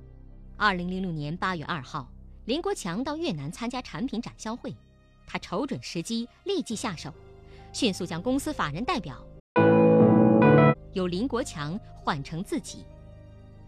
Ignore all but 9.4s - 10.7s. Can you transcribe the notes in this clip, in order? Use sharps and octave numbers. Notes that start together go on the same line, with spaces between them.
A1 A2 E3 B4
B1 A2 E3
D2 D3 B4
E5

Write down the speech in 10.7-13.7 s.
由林国强换成自己。